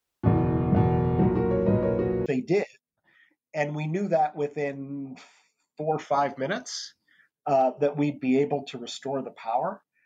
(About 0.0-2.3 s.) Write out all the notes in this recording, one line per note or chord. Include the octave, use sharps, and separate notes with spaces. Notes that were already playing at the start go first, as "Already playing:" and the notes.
F#1 E2 B2
F#1 E2 B2
B1 A#2 F#4
F#4 A#4
A#4 C#5
B1 A#2 B4 D#5
A#4 C#5
F#4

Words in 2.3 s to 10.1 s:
they did. And we knew that within four or five minutes uh, that we'd be able to restore the power.